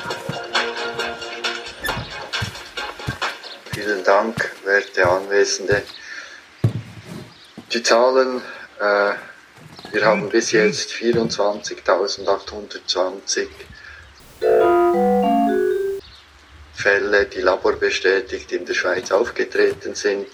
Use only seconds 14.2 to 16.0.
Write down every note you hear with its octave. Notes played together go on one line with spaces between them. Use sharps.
F#4 A4 B4 C#5 E5 F5
F4 F5 B5 D#6
G3 B4 F#5
A3 C#4 F5
F#4 G#4
G4